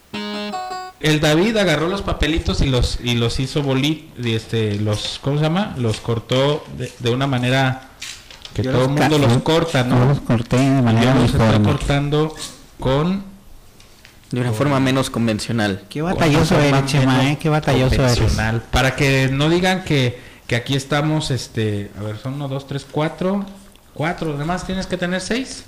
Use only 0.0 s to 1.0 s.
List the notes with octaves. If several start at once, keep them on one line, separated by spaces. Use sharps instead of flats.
G#3 D#4
D#4
F#4
F#4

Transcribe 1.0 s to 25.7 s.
el David agarró los papelitos y los y los hizo bolit, y este, los, ¿cómo se llama? Los cortó de, de una manera que Yo todo el mundo los corta, Yo ¿no? los corté de manera yo los estoy cortando con De una forma menos convencional. Qué batalloso eres, Chema, ¿eh? Qué batalloso eres. Para que no digan que, que aquí estamos, este, a ver, son uno, dos, tres, cuatro, cuatro, además tienes que tener seis.